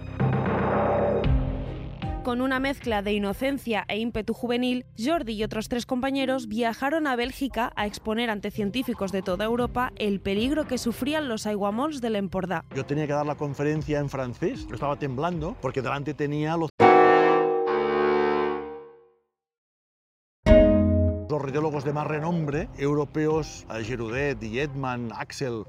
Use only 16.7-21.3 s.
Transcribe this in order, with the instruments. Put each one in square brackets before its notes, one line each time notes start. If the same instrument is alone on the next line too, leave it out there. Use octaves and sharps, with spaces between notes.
[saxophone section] G#2 C3 E3 [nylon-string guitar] D#4 F#4 [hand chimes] A#4 G5
[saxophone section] D2
[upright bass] F2 B3 [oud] G#3 D#4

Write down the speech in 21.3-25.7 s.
ornitólogos de más renombre europeos, Giroudet, Dietman, Axel.